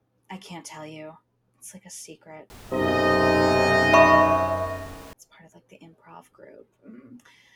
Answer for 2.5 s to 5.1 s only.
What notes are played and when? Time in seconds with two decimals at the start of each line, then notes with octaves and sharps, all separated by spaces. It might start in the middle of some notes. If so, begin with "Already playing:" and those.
2.72 B1 F#2 C3 D#4 D#5
3.93 E5 B5 C#6